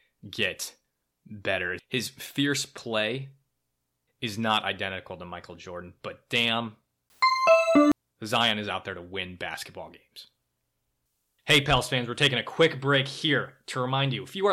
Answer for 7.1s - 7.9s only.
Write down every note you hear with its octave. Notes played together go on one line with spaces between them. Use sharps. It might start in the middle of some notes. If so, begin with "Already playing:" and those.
C6
E5
D4